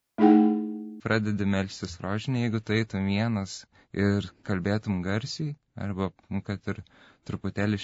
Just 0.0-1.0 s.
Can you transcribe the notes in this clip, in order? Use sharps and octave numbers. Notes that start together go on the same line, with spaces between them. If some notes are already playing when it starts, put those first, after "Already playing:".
A3 D#4 E4 G#4 F#5 G5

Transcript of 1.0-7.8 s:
pradedi melstis rožinį, jeigu tu eitum vienas ir kalbėtum garsiai, arba, kad ir truputėlį